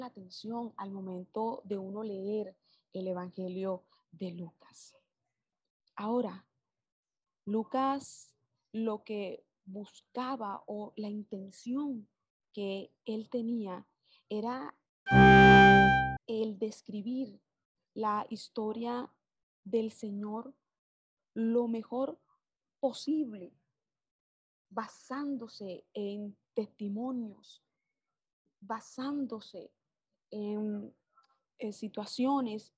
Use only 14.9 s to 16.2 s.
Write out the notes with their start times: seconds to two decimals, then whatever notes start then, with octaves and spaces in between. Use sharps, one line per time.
15.12 C2 G3 G5